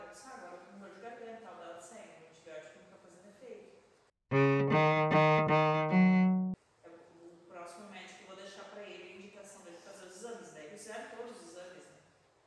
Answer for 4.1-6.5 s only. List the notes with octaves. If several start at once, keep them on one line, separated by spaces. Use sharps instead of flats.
C#3
D#3
D#3
D#3
F#3